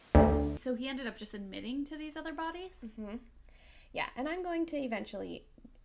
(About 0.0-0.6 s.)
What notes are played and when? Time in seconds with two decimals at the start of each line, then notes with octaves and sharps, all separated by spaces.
0.15 D2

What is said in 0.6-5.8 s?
So he ended up just admitting to these other bodies. Mm-hmm. Yeah, and I'm going to eventually